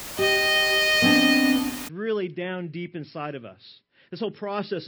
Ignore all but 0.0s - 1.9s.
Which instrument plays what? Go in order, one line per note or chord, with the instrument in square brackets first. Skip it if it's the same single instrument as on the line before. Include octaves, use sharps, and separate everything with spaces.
[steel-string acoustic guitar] G4 [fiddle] D#5
[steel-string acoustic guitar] B3 C4 D4